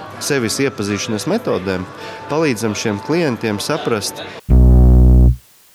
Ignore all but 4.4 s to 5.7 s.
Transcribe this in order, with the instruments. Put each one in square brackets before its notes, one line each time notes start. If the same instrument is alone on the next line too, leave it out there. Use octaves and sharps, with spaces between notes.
[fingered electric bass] B1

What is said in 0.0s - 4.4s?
sevis iepazīšanas metodēm, palīdzam šiem klientiem saprast,